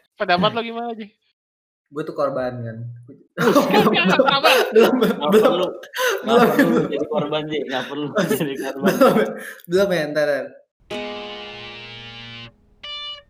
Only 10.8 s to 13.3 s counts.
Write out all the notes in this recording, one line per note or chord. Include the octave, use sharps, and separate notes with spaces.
A#2 G#3 B3 F#5
D5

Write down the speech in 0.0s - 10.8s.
pendapat lu gimana Jay Gue tuh korban kan. Belum Nggak belum perlu. Perlu jadi korban, Ji. Nggak perlu jadi korban. belum belum ya ntar.